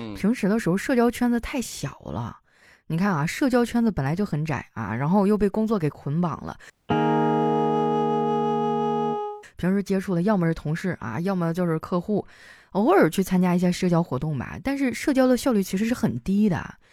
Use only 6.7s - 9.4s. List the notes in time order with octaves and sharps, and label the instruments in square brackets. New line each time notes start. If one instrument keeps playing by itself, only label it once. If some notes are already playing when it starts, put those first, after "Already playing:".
[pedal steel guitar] D#3 A#3 [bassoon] G#4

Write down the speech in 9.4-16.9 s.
平时接触的要么是同事啊，要么就是客户，偶尔去参加一些社交活动吧。但是社交的效率其实是很低的。